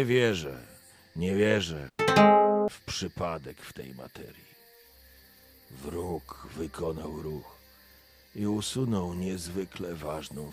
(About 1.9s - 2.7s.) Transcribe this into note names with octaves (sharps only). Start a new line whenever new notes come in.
A4
C4
G#3